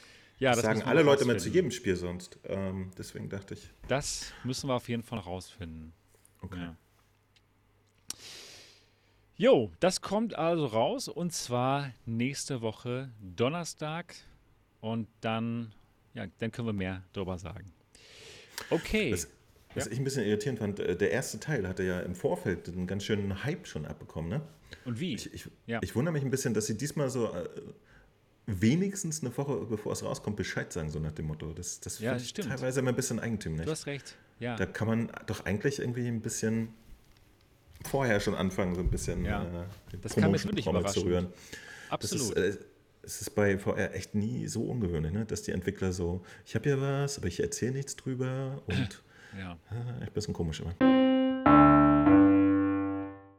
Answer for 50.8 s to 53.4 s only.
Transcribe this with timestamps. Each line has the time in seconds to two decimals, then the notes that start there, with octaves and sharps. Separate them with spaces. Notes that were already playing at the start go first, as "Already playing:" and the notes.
50.81 C4
51.46 D2
52.06 G2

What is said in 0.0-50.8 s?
Ja, Das das sagen alle Leute immer zu jedem Spiel sonst. Ähm, deswegen dachte ich, Das müssen wir auf jeden Fall rausfinden. okay. Ja. Jo, das kommt also raus und zwar nächste Woche Donnerstag und dann, ja, dann können wir mehr darüber sagen. Okay. Das, was ich ein bisschen irritierend fand, äh, der erste Teil hatte ja im Vorfeld einen ganz schönen Hype schon abbekommen, ne? und wie? Ich, ich, Ja. ich wundere mich ein bisschen, dass sie diesmal so äh, wenigstens eine Woche bevor es rauskommt Bescheid sagen, so nach dem Motto. Das, das Ja, finde das ich stimmt. teilweise immer ein bisschen eigentümlich. du hast recht. Ja. Da kann man doch eigentlich irgendwie ein bisschen vorher schon anfangen, so ein bisschen Ja. äh, Das jetzt Promotion-Trommel wirklich zu rühren. Das Absolut. ist, äh, es ist bei VR echt nie so ungewöhnlich, ne? dass die Entwickler so, ich habe hier was, aber ich erzähle nichts drüber und ja. äh, echt ein bisschen komisch immer.